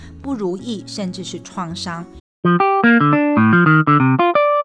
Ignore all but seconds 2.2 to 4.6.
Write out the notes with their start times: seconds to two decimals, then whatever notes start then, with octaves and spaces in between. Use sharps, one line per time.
2.45 F3
2.60 G4
2.84 A#3
3.00 D3
3.13 D4
3.37 A2
3.53 F3
3.66 D#3
3.87 D3
4.00 C3
4.19 F4
4.35 D5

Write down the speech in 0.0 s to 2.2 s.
不如意，甚至是创伤。